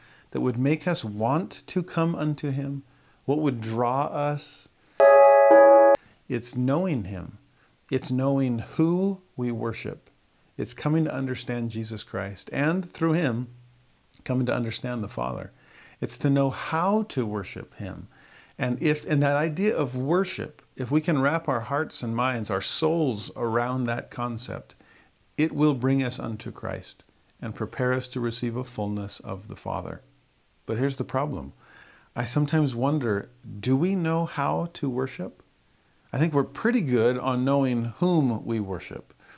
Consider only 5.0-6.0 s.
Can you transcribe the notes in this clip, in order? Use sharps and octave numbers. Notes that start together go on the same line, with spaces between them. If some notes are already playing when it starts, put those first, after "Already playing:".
Already playing: G#4 C#5 E5 G#5
E4 G#4 C#5 E5 G#5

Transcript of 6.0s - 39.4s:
It's knowing Him, it's knowing who we worship, it's coming to understand Jesus Christ, and through Him, coming to understand the Father. It's to know how to worship Him. And if in that idea of worship, if we can wrap our hearts and minds, our souls around that concept, it will bring us unto Christ and prepare us to receive a fullness of the Father. But here's the problem. I sometimes wonder do we know how to worship? I think we're pretty good on knowing whom we worship.